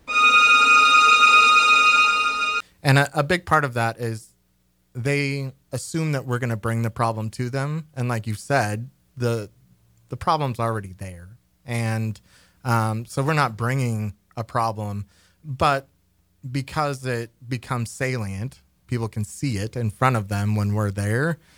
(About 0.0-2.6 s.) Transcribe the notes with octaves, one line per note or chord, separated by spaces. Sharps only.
D#6 F6